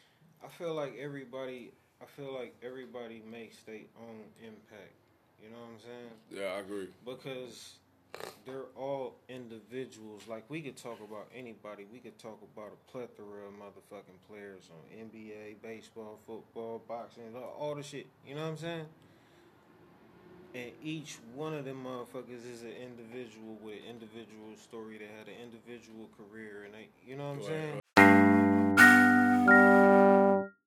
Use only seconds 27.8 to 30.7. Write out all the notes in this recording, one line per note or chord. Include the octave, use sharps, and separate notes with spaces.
G2 A3 A#6 C7
B3 F6 F#6 A#6
G3 F6 A#6